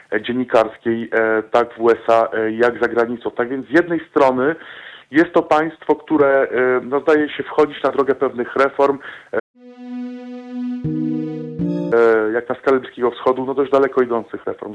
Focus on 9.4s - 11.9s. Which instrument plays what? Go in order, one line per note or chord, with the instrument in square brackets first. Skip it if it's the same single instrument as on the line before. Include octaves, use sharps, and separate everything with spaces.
[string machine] B3
[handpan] D#3 [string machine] B3
[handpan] F3 D4 [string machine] A5 D#6 G#6